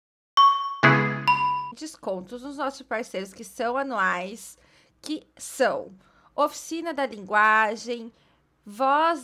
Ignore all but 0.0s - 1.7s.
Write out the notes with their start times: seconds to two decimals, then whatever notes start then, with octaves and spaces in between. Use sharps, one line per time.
0.37 C#6
0.83 C#3 G#3 B3 E4 G#4
1.28 B5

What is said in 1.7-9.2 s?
descontos nos nossos parceiros que são anuais, que são Oficina da Linguagem, Voz